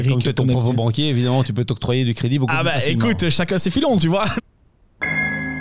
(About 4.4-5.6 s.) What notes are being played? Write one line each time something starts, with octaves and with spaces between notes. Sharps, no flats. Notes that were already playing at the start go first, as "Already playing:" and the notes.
D#2 G#2 C4 G#6 C7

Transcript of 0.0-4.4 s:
Eric, comme tu es ton propre banquier, évidemment, tu peux t'octroyer du crédit beaucoup ah bah, Écoute, chacun ses filons, tu vois.